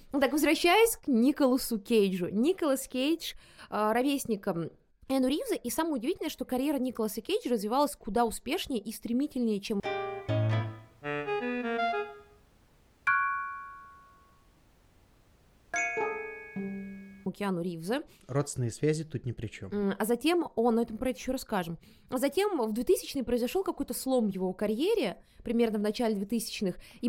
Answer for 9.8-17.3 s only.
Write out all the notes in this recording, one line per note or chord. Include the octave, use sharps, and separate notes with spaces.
A#2 G#3 G4
A2 C#4 D#5
F3 B3 E4
D3
G#4
B3
A#3
F5
G#4
C#6 F6 F#6 G#6 D7
F5 G#6 C#7 D#7
G#4 A4
G3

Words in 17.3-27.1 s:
у Киану Ривза. Родственные связи тут ни при чем. А затем он, но это мы про это еще расскажем. А затем в 2000-е произошел какой-то слом в его карьере, примерно в начале 2000-х, и